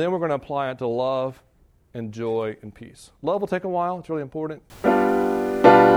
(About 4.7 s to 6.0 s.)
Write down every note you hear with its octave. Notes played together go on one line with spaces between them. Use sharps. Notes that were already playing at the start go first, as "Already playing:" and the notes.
G3 B3 D4 F4
B2 G3 D4 F4 B4